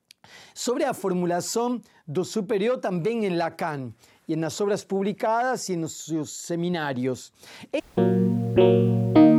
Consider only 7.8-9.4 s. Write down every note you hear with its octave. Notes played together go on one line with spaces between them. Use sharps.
A#2 F#3 A#3
A#2 F#3 A#3
D#3 A#3 D#4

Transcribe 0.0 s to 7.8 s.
sobre a formulação do superior também em Lacan e nas obras publicadas e nos seus seminários. É